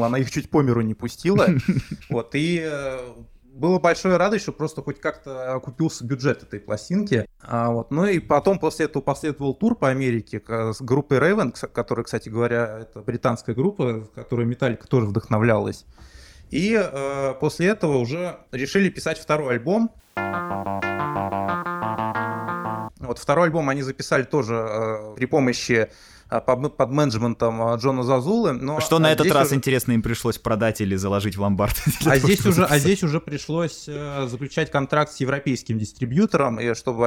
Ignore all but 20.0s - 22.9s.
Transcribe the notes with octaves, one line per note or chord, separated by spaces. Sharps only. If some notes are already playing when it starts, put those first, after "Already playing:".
G2 F4
F3
G2
G2
G2 F4
D3
G2
G2
F3
F3
A2
A2
A2 A#3
F3
F3
A2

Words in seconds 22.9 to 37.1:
Вот второй альбом они записали тоже э, при помощи под, под менеджментом а, Джона Зазулы. Но Что на этот раз, уже... интересно, им пришлось продать или заложить в ломбард? А здесь, уже, а здесь уже пришлось э, заключать контракт с европейским дистрибьютором, и чтобы